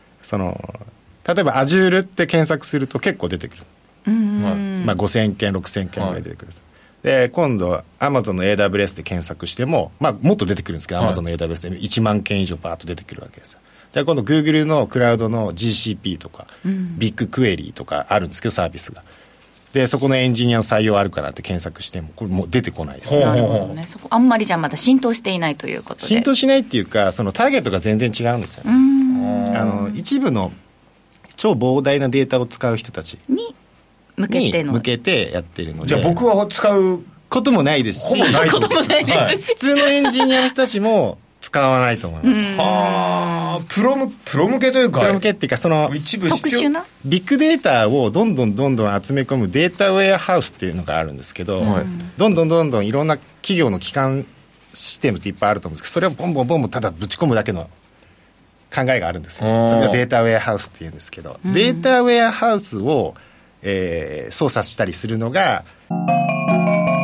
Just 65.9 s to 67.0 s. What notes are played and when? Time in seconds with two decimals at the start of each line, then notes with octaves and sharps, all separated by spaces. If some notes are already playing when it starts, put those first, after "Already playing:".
Already playing: D3 F3 A3 F#5
66.08 D3 F5
66.29 E5
66.48 F3 E5
66.51 A3
66.67 D#5
66.87 D3 E5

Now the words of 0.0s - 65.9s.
その 例えば Azure って検索すると結構出てくる、うんまあ、5000件6000件ぐらい出てくるんです、で今度 Amazon の AWS で検索しても、まあ、もっと出てくるんですけど、はい。Amazon の AWS で1万件以上バーッと出てくるわけですよ じゃあ今度 Google のクラウドの GCP とか、ビッグクエリーとかあるんですけどサービスが。でそこのエンジニアの採用あるかなって検索してもこれもう出てこないです。なるほどね。そこあんまりじゃあまだ浸透していないということで。浸透しないっていうかそのターゲットが全然違うんですよね。あの一部の超膨大なデータを使う人たちに向けにての。向けてやってるので。じゃあ僕は使うこともないですし。ほぼないこともないはいです。し、 普通のエンジニアの人たちも使わないと思います。はあプロむプロ向けというかプロ向けっていうか、その、一部特殊な？ビッグデータをどんどんどんどん集め込むデータウェアハウスっていうのがあるんですけど、はい。どんどんどんどんいろんな企業の基幹システムっていっぱいあると思うんですけど、それをボンボンボンボンただぶち込むだけの考えがあるんです。よ。それがデータウェアハウスっていうんですけど、データウェアハウスを、えー操作したりするのが、